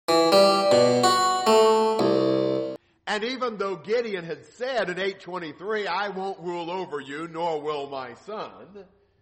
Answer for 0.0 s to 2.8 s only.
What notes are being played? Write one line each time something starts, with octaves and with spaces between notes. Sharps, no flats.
E3
G3
B2
F#4
A3
C2